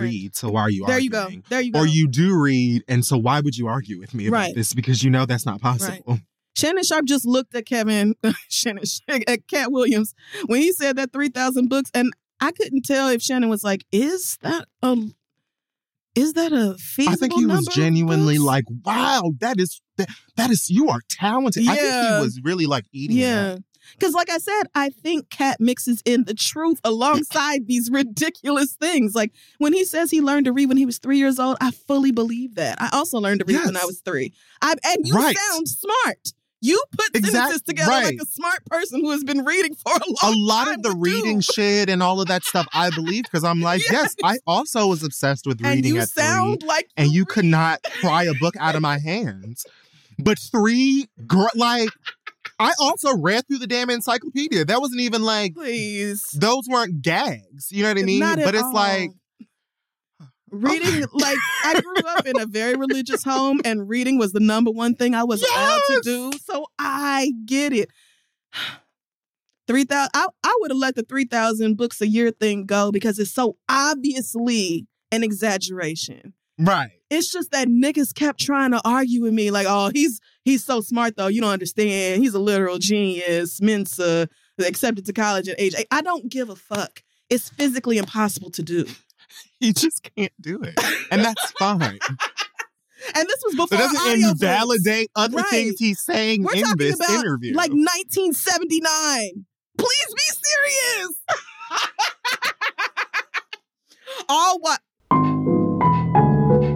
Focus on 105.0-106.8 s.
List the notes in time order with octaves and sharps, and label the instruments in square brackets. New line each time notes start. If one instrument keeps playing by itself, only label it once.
[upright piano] G#1 C6
G#2 F3 B3
E1 B5
D2 D3 G#3 G#5
D2 B4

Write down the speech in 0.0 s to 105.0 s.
read, so why are you there you go. There you go. Or you do read, and so why would you argue with me about Right. this? Because you know that's not possible. Shannon Sharpe just looked at Kevin, Shannon, at Katt Williams when he said that 3,000 books. And I couldn't tell if Shannon was like, is that a, is that a feasible I think he was genuinely like, "Wow, that is that, that is you are talented." I think he was really like eating. yeah. Because, like I said, I think Katt mixes in the truth alongside these ridiculous things. Like when he says he learned to read when he was three years old, I fully believe that. I also learned to read when I was three. I, and you Right. sound smart. You put Exact- sentences together like a smart person who has been reading for a long a lot of the would do. reading shit and all of that stuff I believe because I'm like, yes. Yes. I also was obsessed with and reading you at sound three, like and you could not pry a book out of my hands. But three, gr- like, I also read through the damn encyclopedia. That wasn't even like please. those weren't gags. You know what I mean? Not but it's all. like reading oh. like I grew up in a very religious home and reading was the number one thing I was allowed to do. So I get it. 3000 I, I would have let the 3000 books a year thing go because it's so obviously an exaggeration. right. It's just that niggas kept trying to argue with me like, "Oh, he's he's so smart though. You don't understand. He's a literal genius. Mensa accepted to college at age 8." I don't give a fuck. It's physically impossible to do. You just can't do it. And that's fine. And this was before It doesn't invalidate other Right. things he's saying We're in talking this about interview. like 1979. Please be serious. All what